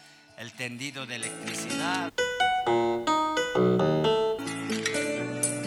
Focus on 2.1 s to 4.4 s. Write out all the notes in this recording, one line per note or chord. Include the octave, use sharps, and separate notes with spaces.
B4
F#5
A#2
D#4
B4
B1
D#2
A3